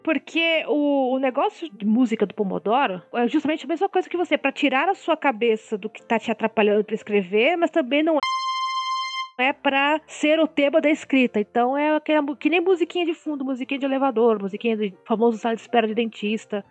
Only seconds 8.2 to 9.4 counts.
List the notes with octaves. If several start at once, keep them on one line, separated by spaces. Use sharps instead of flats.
C6